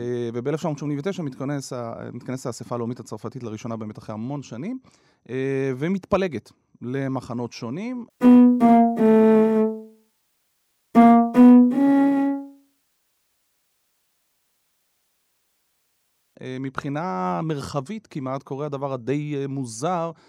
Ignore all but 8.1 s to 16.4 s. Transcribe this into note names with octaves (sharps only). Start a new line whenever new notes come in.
B3
A#3
A3
A#3
B3
C#4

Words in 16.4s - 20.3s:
אה, מבחינה מרחבית כמעט קורה הדבר הדי אה, מוזר,